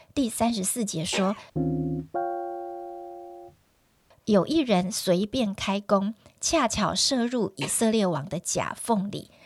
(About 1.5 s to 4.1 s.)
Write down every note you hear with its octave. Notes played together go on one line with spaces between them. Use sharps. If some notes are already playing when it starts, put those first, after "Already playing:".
D2 D#3 C4 C#4 F4
F4 C#5 F5 G5